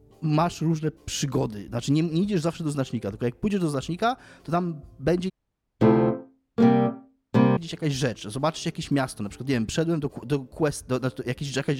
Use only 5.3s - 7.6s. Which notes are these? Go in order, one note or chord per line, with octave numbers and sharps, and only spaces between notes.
D2 C3 F3 A3 E4
C3 G3 A#3
C3 G3 A#3